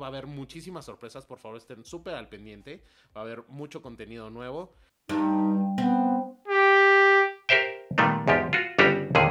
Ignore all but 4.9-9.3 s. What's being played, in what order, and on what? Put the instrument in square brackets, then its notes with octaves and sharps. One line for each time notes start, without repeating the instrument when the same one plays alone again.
[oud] G2 [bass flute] D#4
[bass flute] B3 [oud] C4
[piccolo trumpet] G4
[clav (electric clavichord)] G4 A#4 C5 E5 G5
A#2 D#3 G3 A3 B3
E2 G#2 F3 G4
F4 F#4
G1 C#3 G3 D4 F#4 G4
D#2 A#2 D3 D#3 G#4